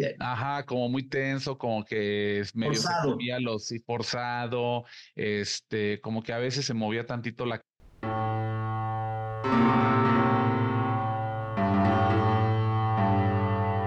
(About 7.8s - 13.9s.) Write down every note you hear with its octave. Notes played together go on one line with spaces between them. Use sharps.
A2
C3
A#2
A2
A#2
C3
A#2
A2
G2
G2
A2
G2
A2
G2